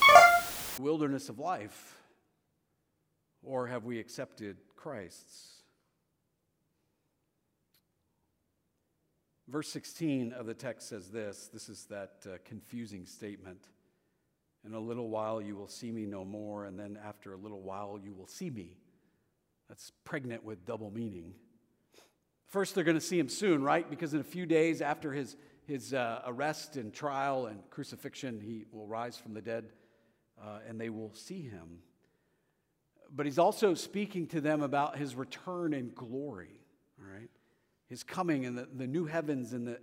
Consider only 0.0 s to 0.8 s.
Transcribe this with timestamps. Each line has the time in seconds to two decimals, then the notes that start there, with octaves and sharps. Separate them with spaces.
0.02 C#6
0.09 D5
0.15 F5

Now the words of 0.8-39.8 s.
wilderness of life? Or have we accepted Christ's? Verse 16 of the text says this this is that uh, confusing statement. In a little while you will see me no more, and then after a little while you will see me. That's pregnant with double meaning. First, they're going to see him soon, right? Because in a few days after his, his uh, arrest and trial and crucifixion, he will rise from the dead uh, and they will see him. But he's also speaking to them about his return in glory, all right? His coming and the, the new heavens and the,